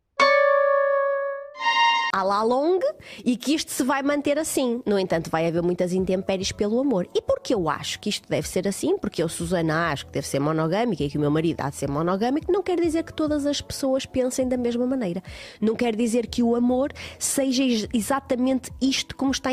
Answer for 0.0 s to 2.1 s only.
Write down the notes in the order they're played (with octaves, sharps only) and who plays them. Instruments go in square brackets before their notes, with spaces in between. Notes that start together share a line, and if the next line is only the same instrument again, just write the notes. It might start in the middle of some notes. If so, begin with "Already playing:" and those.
[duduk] C#5 [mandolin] D5 C#6
[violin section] A#5 C6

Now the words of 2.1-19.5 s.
à la longue e que isto se vai manter assim. No entanto, vai haver muitas intempéries pelo amor. E porque eu acho que isto deve ser assim, porque eu, Susana, acho que deve ser monogâmica e que o meu marido há de ser monogâmico, não quer dizer que todas as pessoas pensem da mesma maneira. Não quer dizer que o amor seja exatamente isto como está